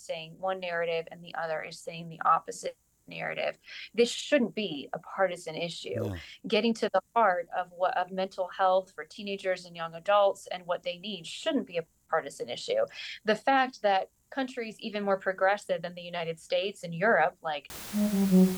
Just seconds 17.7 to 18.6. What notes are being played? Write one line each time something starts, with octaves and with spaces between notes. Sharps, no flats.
G#3
G3
F#3